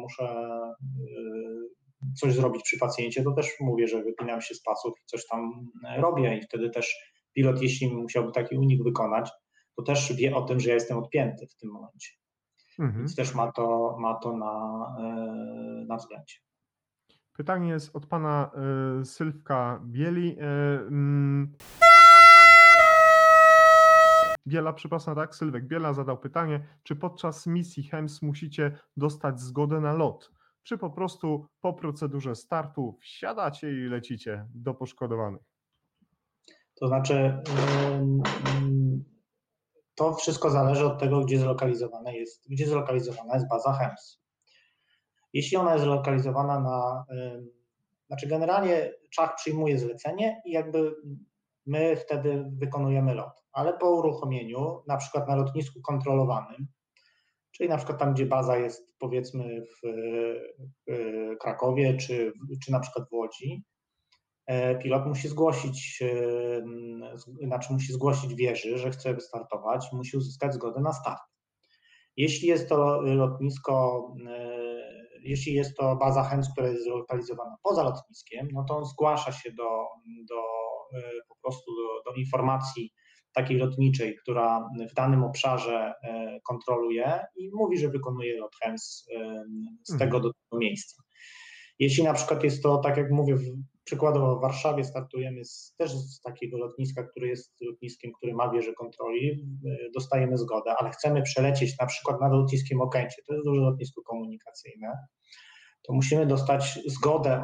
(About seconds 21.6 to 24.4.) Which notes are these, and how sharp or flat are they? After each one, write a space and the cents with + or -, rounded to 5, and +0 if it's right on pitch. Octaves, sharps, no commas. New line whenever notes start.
E5 +45
E5 -45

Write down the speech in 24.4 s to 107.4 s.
Biela, przepraszam, tak? Sylwek Biela zadał pytanie, czy podczas misji HEMS musicie dostać zgodę na lot, czy po prostu po procedurze startu wsiadacie i lecicie do poszkodowanych? To znaczy, to wszystko zależy od tego, gdzie zlokalizowana jest, gdzie zlokalizowana jest baza HEMS. Jeśli ona jest zlokalizowana na znaczy, generalnie Czach przyjmuje zlecenie i jakby my wtedy wykonujemy lot, ale po uruchomieniu, na przykład na lotnisku kontrolowanym, czyli na przykład tam, gdzie baza jest powiedzmy w, w Krakowie, czy, czy na przykład w Łodzi, e, pilot musi zgłosić, e, znaczy musi zgłosić wieży, że chce wystartować, musi uzyskać zgodę na start. Jeśli jest to lotnisko e, jeśli jest to baza HEMS, która jest zlokalizowana poza lotniskiem, no to on zgłasza się do, do e, po prostu do, do informacji takiej lotniczej, która w danym obszarze e, kontroluje i mówi, że wykonuje lot HEMS e, z tego do tego miejsca. Jeśli na przykład jest to, tak jak mówię, przykładowo w Warszawie startujemy z, też z takiego lotniska, który jest lotniskiem, który ma wieżę kontroli, dostajemy zgodę, ale chcemy przelecieć na przykład nad lotniskiem Okęcie, to jest duże lotnisko komunikacyjne, to musimy dostać zgodę